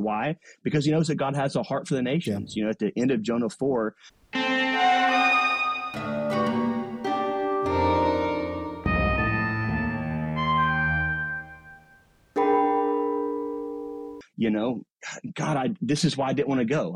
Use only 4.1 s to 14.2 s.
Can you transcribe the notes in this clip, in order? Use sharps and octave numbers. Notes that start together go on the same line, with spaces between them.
C4 A4
F#5
D#6
D2 E5
F#4 G4 B4
A#3
D4 G4
F2 D4 D#4 A#4
C2 F2 G#2 D#5
A2 A5
D#2
C6
G5
D4 G#4 A#4 G5 B5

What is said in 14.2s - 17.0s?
you know, God, I, this is why I didn't want to go.